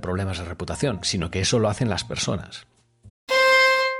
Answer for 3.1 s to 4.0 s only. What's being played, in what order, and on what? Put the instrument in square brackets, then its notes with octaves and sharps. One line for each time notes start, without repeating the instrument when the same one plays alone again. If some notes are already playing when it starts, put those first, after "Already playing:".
[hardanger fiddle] C5